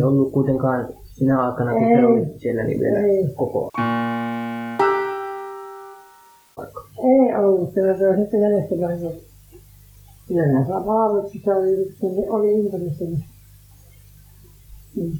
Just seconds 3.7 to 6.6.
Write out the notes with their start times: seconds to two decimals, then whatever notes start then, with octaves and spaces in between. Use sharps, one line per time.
3.74 A#2 C#6
4.79 G4 A#5 E6 F#6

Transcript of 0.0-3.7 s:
ollut kuitenkaan sinä aikana, kun Ei. te olitte siellä, niin vielä Ei. koko